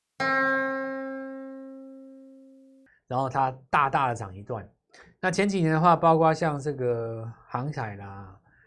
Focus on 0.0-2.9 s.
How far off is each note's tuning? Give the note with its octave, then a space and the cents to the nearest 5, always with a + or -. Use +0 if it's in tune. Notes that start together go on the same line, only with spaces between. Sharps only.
C4 +40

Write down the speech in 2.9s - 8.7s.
然后它大大的涨一段。那前几年的话，包括像这个航海啦，